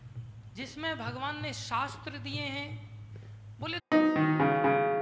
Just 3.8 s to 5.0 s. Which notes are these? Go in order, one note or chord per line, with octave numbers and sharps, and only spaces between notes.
D#4
D#3
C#3
C#3